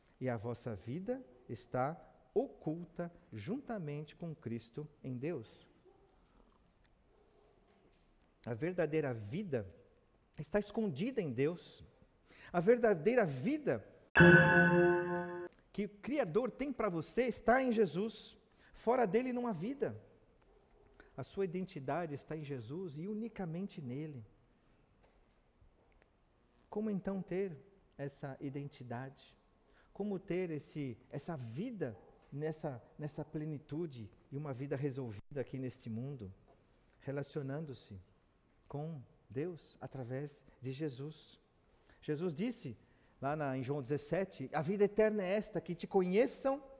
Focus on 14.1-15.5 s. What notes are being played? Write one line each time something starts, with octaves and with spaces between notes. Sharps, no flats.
F3 F#6 G#6 E7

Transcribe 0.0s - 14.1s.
e a vossa vida está oculta juntamente com Cristo em Deus. A verdadeira vida está escondida em Deus. A verdadeira vida